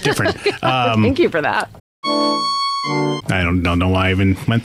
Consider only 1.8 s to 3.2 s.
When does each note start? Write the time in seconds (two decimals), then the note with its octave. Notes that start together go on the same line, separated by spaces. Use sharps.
2.03 E3 A3 D4 C#6
2.83 D3 G3 A#3 D4 F#4 C6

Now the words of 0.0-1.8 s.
different. Um, Thank you for that.